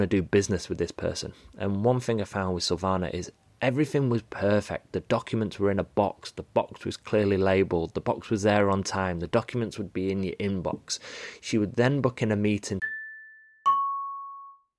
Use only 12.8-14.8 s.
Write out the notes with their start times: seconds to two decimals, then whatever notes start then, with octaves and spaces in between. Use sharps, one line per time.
12.82 A6
13.66 C#6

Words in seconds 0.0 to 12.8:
to do business with this person? And one thing I found with Silvana is Everything was perfect. The documents were in a box. The box was clearly labeled. The box was there on time. The documents would be in your inbox. She would then book in a meeting